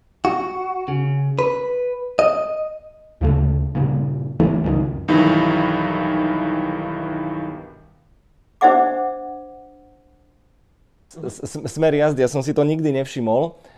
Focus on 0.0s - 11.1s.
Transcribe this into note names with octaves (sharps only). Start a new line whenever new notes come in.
F#4
C#3
B4
D#5
D2 C#3 A3
G2 A#2 C#3
F#1 E3 A3
C#2 F#2 D3 D#3
B1 G2 D#3 E3 E4
D4 C5 D5 E5 F#5 D6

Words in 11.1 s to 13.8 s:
smer jazdy, ja som si to nikdy nevšimol.